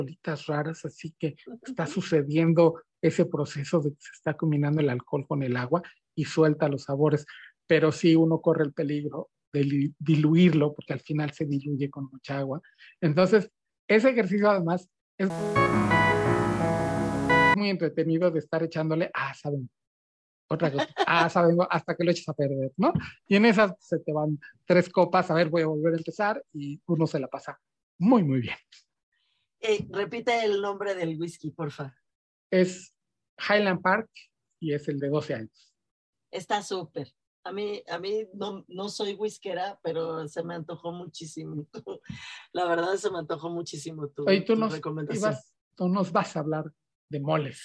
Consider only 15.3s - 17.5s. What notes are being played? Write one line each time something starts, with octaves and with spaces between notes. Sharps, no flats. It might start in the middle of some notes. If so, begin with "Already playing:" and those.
Already playing: E3
G#3
A#1 C#5
G#2
E3 B4
G#3
A#1
G#2
E3
C#2
C#2
C#3
E3 B4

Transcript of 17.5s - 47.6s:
muy entretenido de estar echándole, ah, saben, otra cosa, ah, saben, hasta que lo eches a perder, ¿no? Y en esas se te van tres copas, a ver, voy a volver a empezar y uno se la pasa muy, muy bien. Eh, repite el nombre del whisky, porfa. Es Highland Park y es el de 12 años. Está súper. A mí, a mí no, no soy whiskera, pero se me antojó muchísimo. La verdad se me antojó muchísimo tu, Oye, tú nos, tú nos vas a hablar de moles.